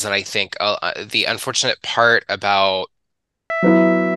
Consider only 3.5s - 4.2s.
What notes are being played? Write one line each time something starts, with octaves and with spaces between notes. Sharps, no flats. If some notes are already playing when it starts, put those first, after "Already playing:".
Already playing: E5
F#3 B3 E4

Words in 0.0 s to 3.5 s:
And I think uh, uh, the unfortunate part about